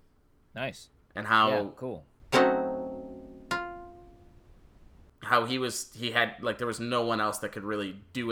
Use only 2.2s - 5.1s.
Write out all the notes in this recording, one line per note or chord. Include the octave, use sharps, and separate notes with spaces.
F#3 A3 C4 C#4 D#4 F#4
F4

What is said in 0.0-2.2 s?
Nice. And how yeah, cool